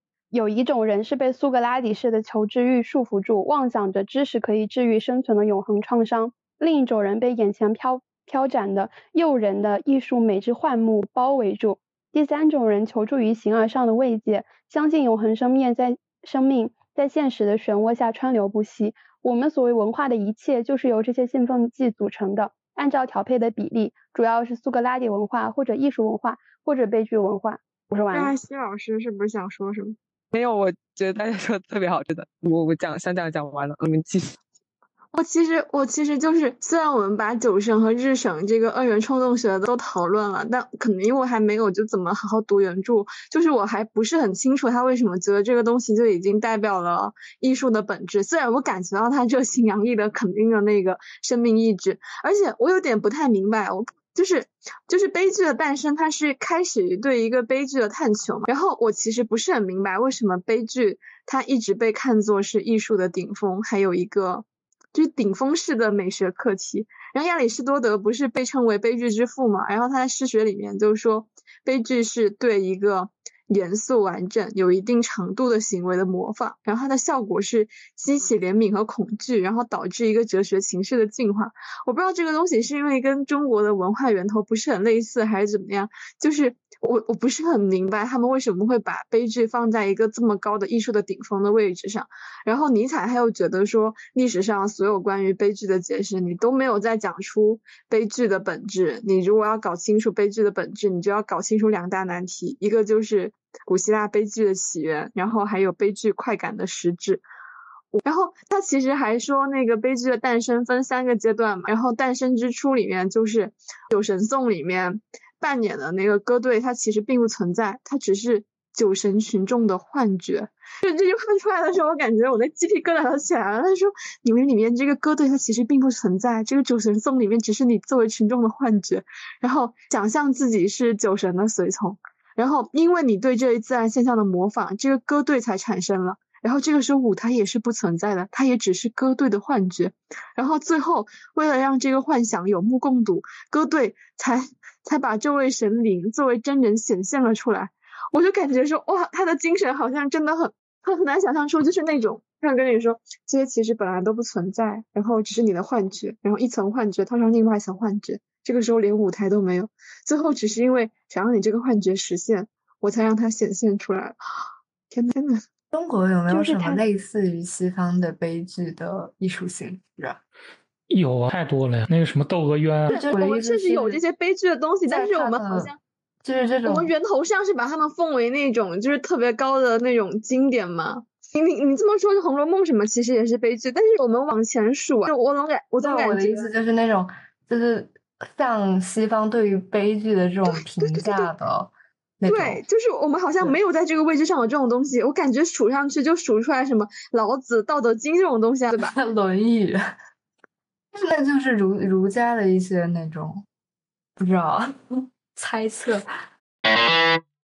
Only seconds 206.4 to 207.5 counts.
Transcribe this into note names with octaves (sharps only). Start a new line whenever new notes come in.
A2
A#2
E3